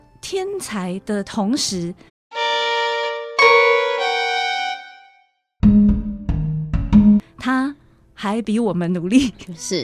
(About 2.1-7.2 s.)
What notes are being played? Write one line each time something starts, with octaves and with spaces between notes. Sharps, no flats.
A#4 D5
A#4 B4 C#5 C#6
F#5 G5
G#3
D4
D#3
C#4
G#3